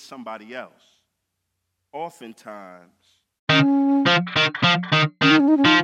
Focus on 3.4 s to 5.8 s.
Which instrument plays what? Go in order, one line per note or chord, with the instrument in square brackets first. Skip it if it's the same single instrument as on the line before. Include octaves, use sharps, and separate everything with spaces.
[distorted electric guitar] D#3 [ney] C#4
[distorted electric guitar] F3
D#3
F3
D#3
[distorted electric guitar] D#3 [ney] C#4
[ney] D#4
C#4
D#4
C#4
[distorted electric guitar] F3 [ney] D#4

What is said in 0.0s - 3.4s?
somebody else. Oftentimes,